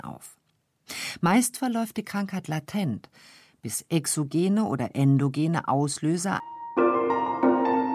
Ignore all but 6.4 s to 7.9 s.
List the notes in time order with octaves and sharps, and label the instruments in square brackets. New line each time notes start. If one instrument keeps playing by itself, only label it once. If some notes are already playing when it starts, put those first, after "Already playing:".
Already playing: [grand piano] A#5
[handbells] C4 F4 A#4 D5 [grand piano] D6
[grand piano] C6
A#5
A#5
[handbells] C4 F4 A#4 D5 [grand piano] A#5
[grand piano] A5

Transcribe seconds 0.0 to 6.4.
auf. Meist verläuft die Krankheit latent, bis exogene oder endogene Auslöser